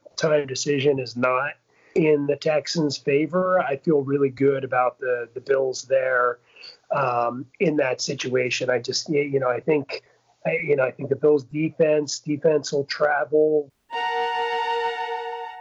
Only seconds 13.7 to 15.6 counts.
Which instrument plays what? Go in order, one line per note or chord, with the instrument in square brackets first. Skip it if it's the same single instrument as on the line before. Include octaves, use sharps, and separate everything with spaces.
[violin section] A#4 F#5 A5 A#5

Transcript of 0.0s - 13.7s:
time decision is not in the Texans' favor, I feel really good about the the Bills there um, in that situation. I just, you know, I think I, you know, I think the Bills' defense, defense will travel.